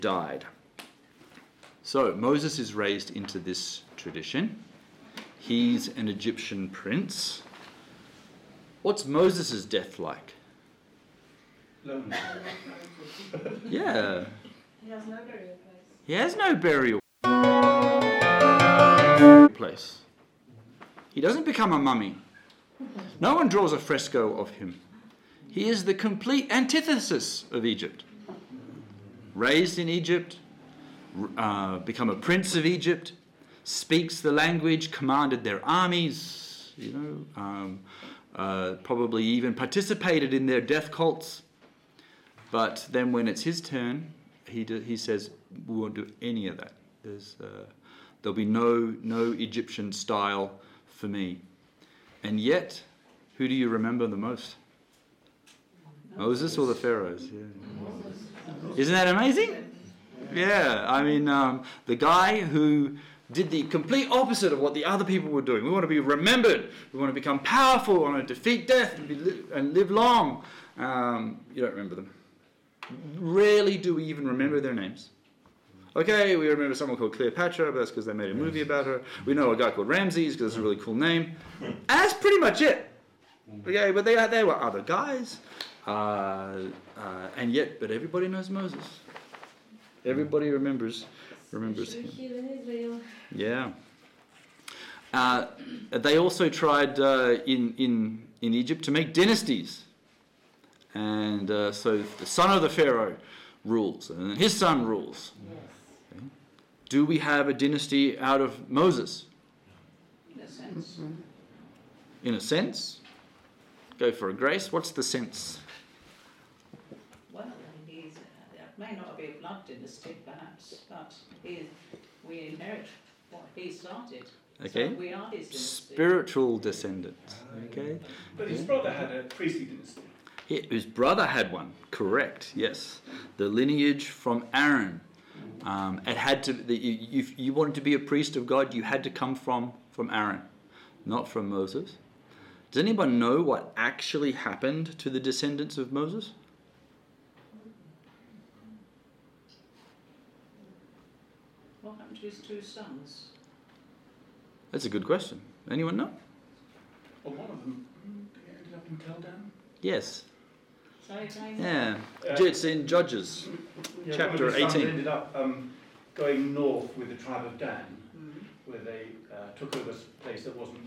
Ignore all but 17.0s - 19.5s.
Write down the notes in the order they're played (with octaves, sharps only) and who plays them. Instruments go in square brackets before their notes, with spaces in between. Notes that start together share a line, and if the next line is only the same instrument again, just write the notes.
[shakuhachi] B3 [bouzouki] F#4
[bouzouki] C#4
C#4
C#4
A3
F3
[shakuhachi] C#4 [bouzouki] D4
[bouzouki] F3
D4
D3
[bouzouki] D3 [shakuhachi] D4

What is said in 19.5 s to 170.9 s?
place. He doesn't become a mummy. No one draws a fresco of him. He is the complete antithesis of Egypt. Raised in Egypt, uh, become a prince of Egypt, speaks the language, commanded their armies, you know, um, uh, probably even participated in their death cults. But then when it's his turn, he, do, he says, we won't do any of that. Uh, there'll be no, no Egyptian style for me. And yet, who do you remember the most? Moses or the pharaohs? Yeah. Isn't that amazing? Yeah, I mean, um, the guy who did the complete opposite of what the other people were doing. We want to be remembered. We want to become powerful. We want to defeat death and, be and live long. Um, you don't remember them. Rarely do we even remember their names. Okay, we remember someone called Cleopatra, but that's because they made a movie about her. We know a guy called Ramses because it's a really cool name. And that's pretty much it. Okay, but they, they were other guys. Uh, uh, and yet, but everybody knows Moses. Everybody remembers remembers him. Here in Israel. Yeah. Uh, they also tried uh, in, in, in Egypt to make dynasties. And uh, so the son of the Pharaoh rules, and then his son rules. Okay. Do we have a dynasty out of Moses? In a sense. In a sense. Go for a grace. What's the sense? Well, he's, it may not be a blood dynasty, perhaps, but he, we inherit what he started. Okay. So we are his dynasty. Spiritual descendants. Okay. But his brother had a priestly dynasty. He- His brother had one, correct? Yes, the lineage from Aaron. Um, it had to. The, you, if you wanted to be a priest of God, you had to come from from Aaron, not from Moses. Does anyone know what actually happened to the descendants of Moses? Happened to his two sons? That's a good question. Anyone know? Well, one of them ended up in Tel Dan. Yes. Sorry, Diane? Yeah. Uh, It's in Judges. Yeah, Chapter one of his 18. ended up um, going north with the tribe of Dan, Mm. where they uh, took over a place that wasn't